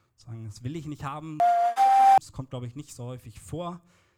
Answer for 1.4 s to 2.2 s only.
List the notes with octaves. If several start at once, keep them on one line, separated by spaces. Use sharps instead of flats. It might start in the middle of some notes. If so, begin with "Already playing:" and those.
Already playing: F5
G5